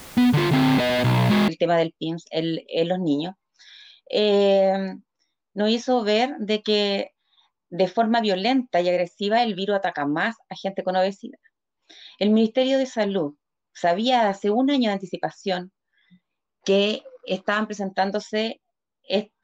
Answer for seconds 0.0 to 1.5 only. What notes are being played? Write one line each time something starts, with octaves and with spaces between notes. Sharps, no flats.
B3
D3 F4
D3 C4
B3 D#5
B1
G#3 F#4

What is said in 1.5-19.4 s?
el tema del PIMS en los niños, eh, nos hizo ver de que de forma violenta y agresiva el virus ataca más a gente con obesidad. El Ministerio de Salud sabía hace un año de anticipación que estaban presentándose